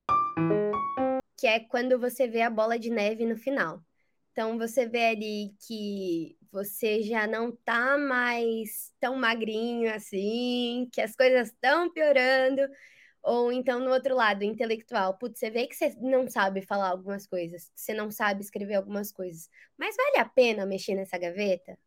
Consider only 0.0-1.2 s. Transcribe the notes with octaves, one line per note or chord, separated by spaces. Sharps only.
D6
E3
G#3
C#6
C4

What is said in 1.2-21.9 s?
que é quando você vê a bola de neve no final. Então você vê ali que você já não tá mais tão magrinho assim, que as coisas estão piorando. Ou então, no outro lado, intelectual, putz, você vê que você não sabe falar algumas coisas, que você não sabe escrever algumas coisas, mas vale a pena mexer nessa gaveta?